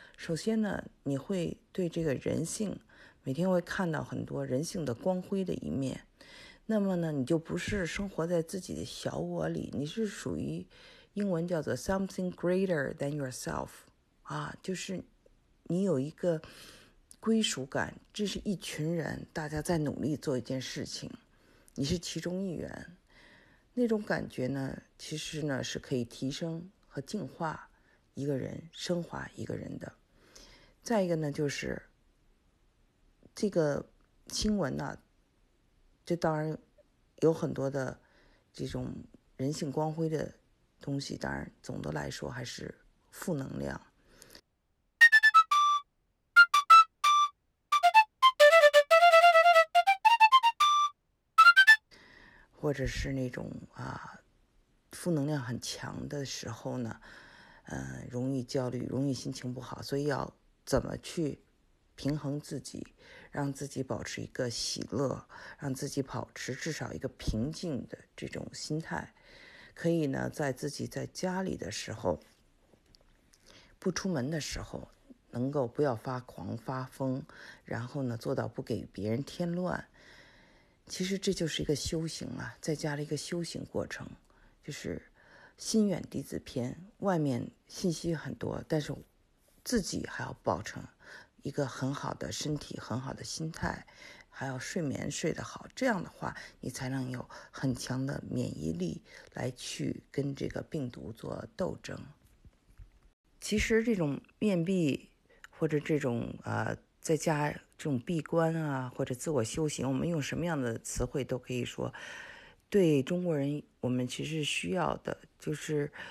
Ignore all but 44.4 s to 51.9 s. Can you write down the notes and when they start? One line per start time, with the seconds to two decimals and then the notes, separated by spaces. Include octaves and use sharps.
45.01 A#6
45.12 A6
45.23 A6
45.34 E6
45.51 D6
46.36 F6
46.54 D6
46.70 E6
47.04 D6
47.72 D6
47.83 F5
47.94 A5
48.22 C6
48.40 D5
48.51 E5
48.62 D5
48.74 D5
48.91 E5
49.01 F5
49.12 E5
49.22 F5
49.33 E5
49.44 F5
49.54 E5
49.75 F5
49.87 G5
50.05 A5
50.09 A#5
50.20 A5
50.32 C6
50.43 A#5
50.60 D6
51.38 E6
51.45 F6
51.56 G6
51.67 A6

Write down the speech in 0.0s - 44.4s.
首先呢，你会对这个人性每天会看到很多人性的光辉的一面。那么呢，你就不是生活在自己的小我里，你是属于 英文叫做 something greater than yourself 啊，就是你有一个归属感，这是一群人大家在努力做一件事情，你是其中一员，那种感觉呢，其实呢是可以提升和净化。一个人升华一个人的，再一个呢，就是这个新闻呢，这当然有很多的这种人性光辉的东西，当然总的来说还是负能量，